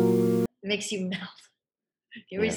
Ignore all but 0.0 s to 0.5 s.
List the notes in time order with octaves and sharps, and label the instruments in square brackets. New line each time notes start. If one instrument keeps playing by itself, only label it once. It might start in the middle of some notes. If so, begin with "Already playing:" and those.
Already playing: [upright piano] A#2 F#3 A#3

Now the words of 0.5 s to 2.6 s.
makes you melt. You yes.